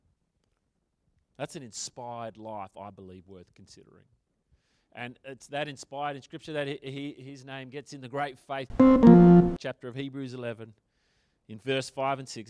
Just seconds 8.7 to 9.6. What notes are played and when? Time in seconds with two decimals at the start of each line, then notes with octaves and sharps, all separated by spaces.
8.80 C4
9.03 F3 A#3